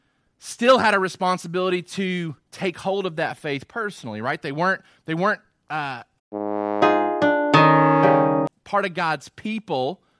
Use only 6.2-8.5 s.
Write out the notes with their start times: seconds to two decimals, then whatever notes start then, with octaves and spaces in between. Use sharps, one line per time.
6.33 G#2
6.82 D#4 F4 G#4
7.22 D4
7.54 D#3 C#4 A4 D#5
8.03 C#3 G3 G5